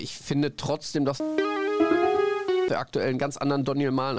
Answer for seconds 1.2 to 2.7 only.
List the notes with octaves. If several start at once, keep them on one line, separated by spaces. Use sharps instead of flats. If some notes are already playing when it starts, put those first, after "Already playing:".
Already playing: D#4
G4
G#4
G4
G#4
E4
F4
F#4
G4
F#4